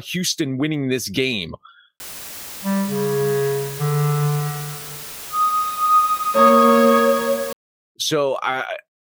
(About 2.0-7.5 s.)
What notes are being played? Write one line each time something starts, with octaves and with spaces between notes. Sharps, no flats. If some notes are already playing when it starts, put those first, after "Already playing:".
G3
C#3
D3
D#6
A#3 C#5